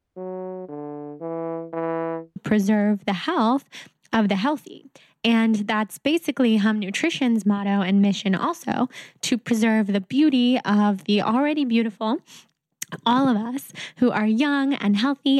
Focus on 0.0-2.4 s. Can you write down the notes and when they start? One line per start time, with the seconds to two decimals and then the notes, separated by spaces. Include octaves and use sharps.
0.17 F#3
0.68 D3
1.21 E3
1.73 E3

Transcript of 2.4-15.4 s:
preserve the health of the healthy. And that's basically Hum Nutrition's motto and mission also to preserve the beauty of the already beautiful all of us who are young and healthy